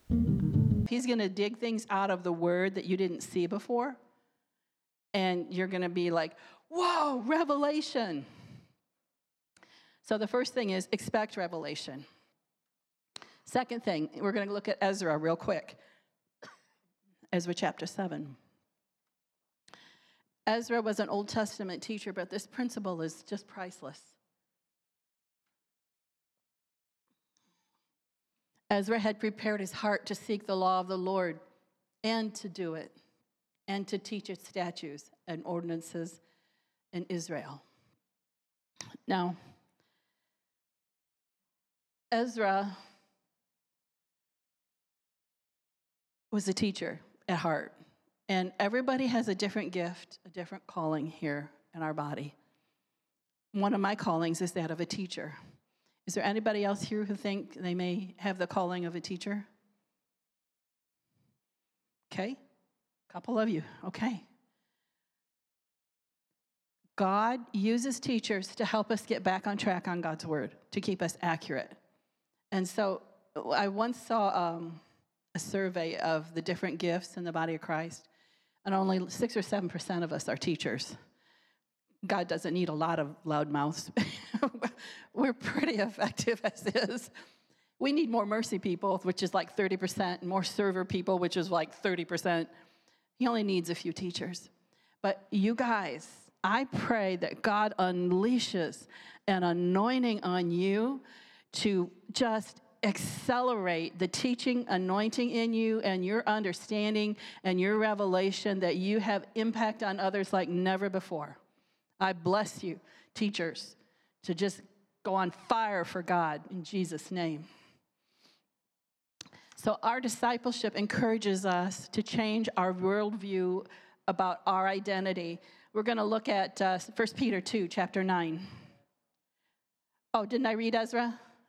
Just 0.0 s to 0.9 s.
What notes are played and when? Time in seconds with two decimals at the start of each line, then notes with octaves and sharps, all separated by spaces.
0.10 E2 A3 A#3
0.26 B2 D#3 G3
0.38 D2 D#3
0.53 G2 A#2 D3 A3
0.70 G#1 F2 A2 G#3